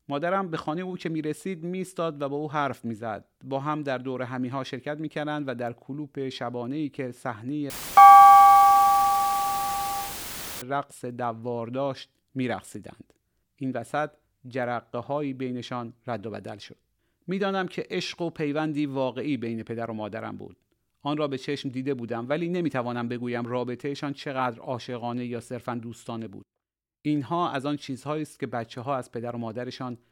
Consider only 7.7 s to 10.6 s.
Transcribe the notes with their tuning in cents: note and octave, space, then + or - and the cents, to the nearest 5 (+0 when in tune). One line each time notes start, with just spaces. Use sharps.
G5 +30 D6 -35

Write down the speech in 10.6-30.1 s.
رقص دوار داشت میرقصیدند. این وسط جرقه هایی بینشان رد و بدل شد. می‌دانم که عشق و پیوندی واقعی بین پدر و مادرم بود. آن را به چشم دیده بودم ولی نمی‌توانم بگویم رابطهشان چقدر عاشقانه یا صرفا دوستانه بود. اینها از آن چیزهایی است که بچه ها از پدر و مادرشان